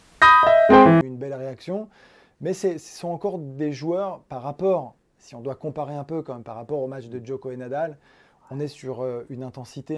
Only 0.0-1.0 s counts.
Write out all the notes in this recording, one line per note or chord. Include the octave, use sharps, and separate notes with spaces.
B5 D#6 G6 A#6
D#5 E5
G#3 C4 G#4 C5 G5
E3